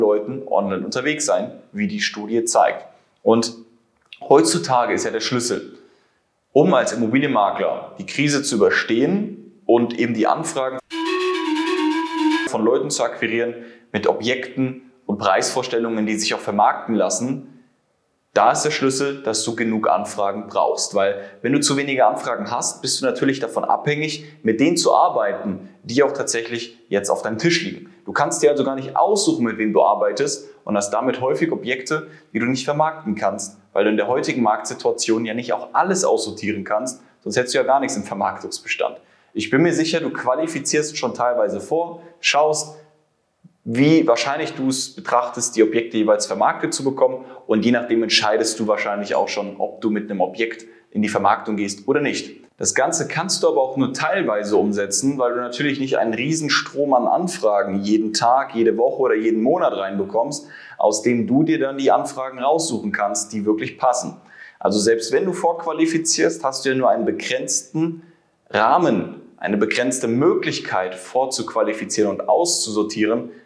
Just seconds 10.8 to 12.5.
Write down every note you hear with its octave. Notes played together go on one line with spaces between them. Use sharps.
E4
F#4
F#4
E4
D#4
E4
F#4
D#4
E4
E4
D#4
E4